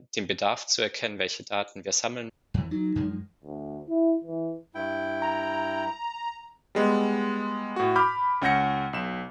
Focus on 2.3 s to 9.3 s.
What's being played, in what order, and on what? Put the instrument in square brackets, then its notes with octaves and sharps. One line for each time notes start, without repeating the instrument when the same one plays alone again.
[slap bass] F2 E3
[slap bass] F#3 [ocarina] D#4
[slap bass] F#2 F3 G#3
[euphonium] D2
E4
E3
[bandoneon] G2 E4 G5
[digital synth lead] A#5
[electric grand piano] G3 G#3 B3
A2 F#4
B5 D6 F6 G6
C#2 C#4 F#5 G6 A#6 C#7
B1 E7